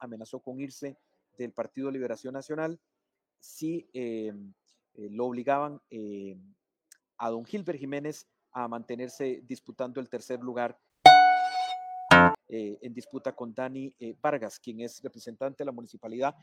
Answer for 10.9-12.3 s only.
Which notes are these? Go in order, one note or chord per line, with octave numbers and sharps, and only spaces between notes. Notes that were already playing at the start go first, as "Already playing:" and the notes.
F#5
F2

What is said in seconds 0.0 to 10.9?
amenazó con irse del Partido Liberación Nacional si em, eh, lo obligaban em, a don Gilbert Jiménez a mantenerse disputando el tercer lugar